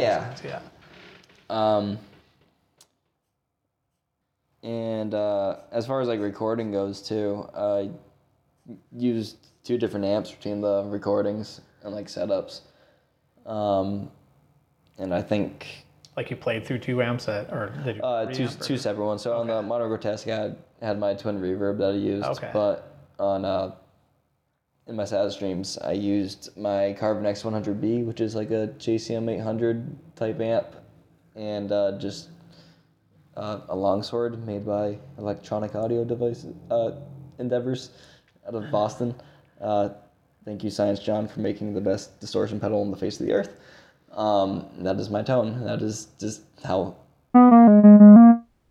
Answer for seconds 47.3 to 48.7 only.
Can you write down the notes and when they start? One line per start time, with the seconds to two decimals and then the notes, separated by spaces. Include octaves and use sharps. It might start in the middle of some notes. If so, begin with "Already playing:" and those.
47.34 B3
47.51 A#3
47.67 G#3
47.83 G#3
48.00 G#3
48.16 A#3